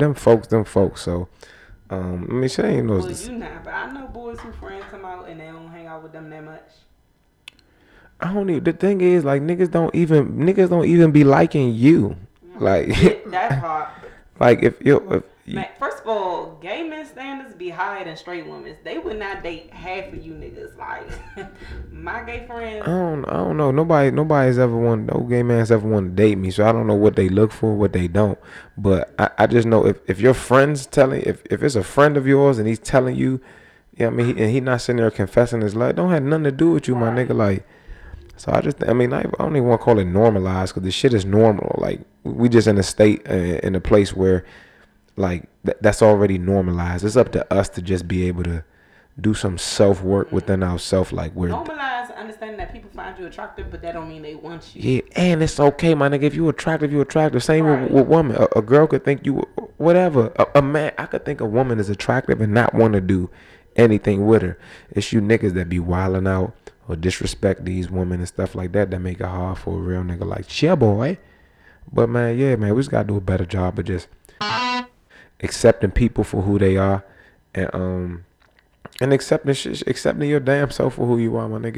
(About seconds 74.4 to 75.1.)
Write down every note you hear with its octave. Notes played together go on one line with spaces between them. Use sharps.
G#3
A2
B3